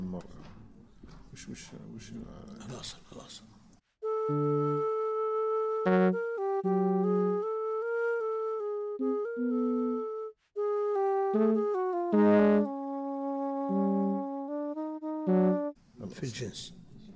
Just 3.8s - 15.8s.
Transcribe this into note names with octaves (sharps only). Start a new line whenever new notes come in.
A4
D3
F#3 A#4
A#4
G4
F#3 G4
G#4
A4
A#4
A4
G#4
C4 G#4
A#4
B3
A4
G#4
G4
A3 G#4
G#4
F#4
F4
G#3 D#4
D4
C#4
G3
D4
D#4
D#4
F#3 D4